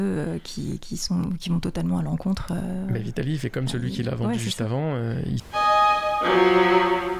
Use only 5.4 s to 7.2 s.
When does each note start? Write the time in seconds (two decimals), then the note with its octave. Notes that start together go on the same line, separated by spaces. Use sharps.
5.52 D#5 G#5
6.22 F3 F#3